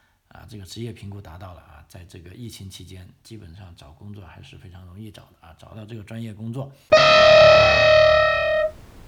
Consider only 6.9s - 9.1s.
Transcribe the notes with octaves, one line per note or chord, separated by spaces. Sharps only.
D#5 E5